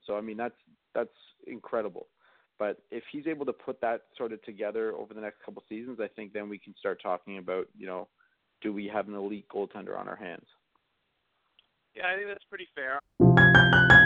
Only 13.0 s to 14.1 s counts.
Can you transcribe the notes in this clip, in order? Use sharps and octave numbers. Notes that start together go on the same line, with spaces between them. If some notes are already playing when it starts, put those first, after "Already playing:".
C3 F3
G#6
G6
F#6
G#6